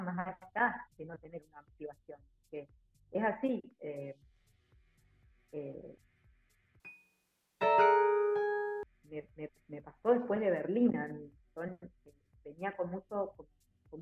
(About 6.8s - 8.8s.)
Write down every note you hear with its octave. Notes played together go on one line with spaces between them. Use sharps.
D#7
A4 D5 E5 A#5
G#4 D#6 F6 F#6 C#7 D7
G#5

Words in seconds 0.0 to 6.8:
más allá de no tener una motivación. Que es así. Eh, eh,